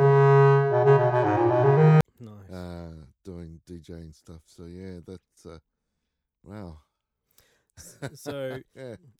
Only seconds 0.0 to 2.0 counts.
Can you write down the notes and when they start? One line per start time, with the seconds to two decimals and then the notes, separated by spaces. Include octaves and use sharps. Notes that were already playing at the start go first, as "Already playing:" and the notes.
Already playing: C#3
0.71 B2
0.85 C#3
0.98 B2
1.11 B2
1.24 G#2
1.37 A#2
1.50 B2
1.63 C#3
1.77 D#3